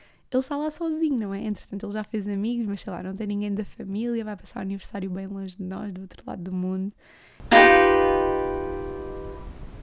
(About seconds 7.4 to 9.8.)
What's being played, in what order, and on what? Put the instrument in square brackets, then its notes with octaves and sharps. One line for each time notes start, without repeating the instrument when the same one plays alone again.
[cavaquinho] D#4 F4 G4 B4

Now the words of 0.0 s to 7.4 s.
ele está lá sozinho, não é? Entretanto, ele já fez amigos, mas sei lá, não tem ninguém da família, vai passar o aniversário bem longe de nós, do outro lado do mundo.